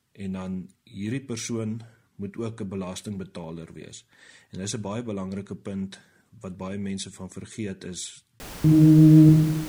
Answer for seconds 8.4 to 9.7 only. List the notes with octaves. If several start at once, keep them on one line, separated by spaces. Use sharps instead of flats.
D#3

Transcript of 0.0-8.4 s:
En dan hierdie persoon moet ook 'n belastingbetaler wees. En dis 'n baie belangrike punt wat baie mense van vergeet is